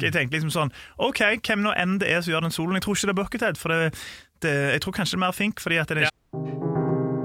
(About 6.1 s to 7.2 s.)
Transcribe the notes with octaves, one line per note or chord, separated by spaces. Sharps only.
C3 D#3
C#3
C#3 E3
C3 D#3
C3 D#3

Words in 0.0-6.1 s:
Jeg tenker liksom sånn OK, hvem nå enn det er som gjør den soloen? Jeg tror ikke det er Buckethead, for det, det, jeg tror kanskje det er mer Fink, fordi at den er Ja.